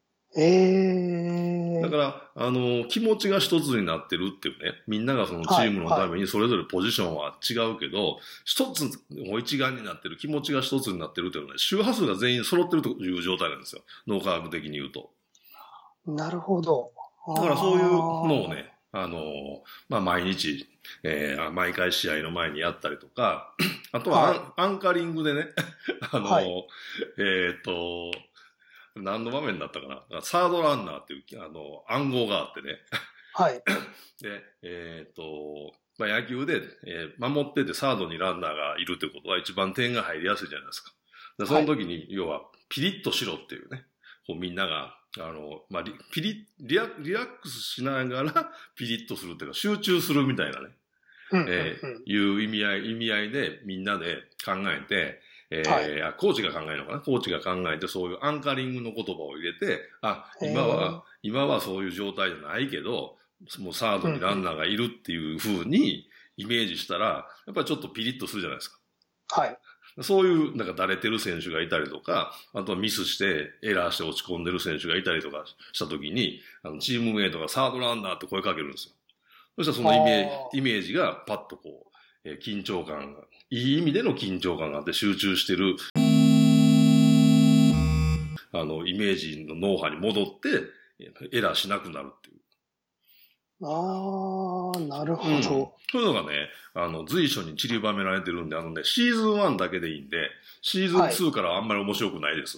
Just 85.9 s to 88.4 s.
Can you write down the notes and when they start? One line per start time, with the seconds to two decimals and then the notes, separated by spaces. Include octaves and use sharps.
85.96 D#3 A3 C4
87.73 D2 D#3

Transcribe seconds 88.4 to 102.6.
あの、イメージの脳波に戻って、エラーしなくなるっていう。ああ、なるほど、うん、そういうのがね、あの、随所に散りばめられてるんで、あのね、シーズン1だけでいいんで、シーズン2からはあんまり面白くないです。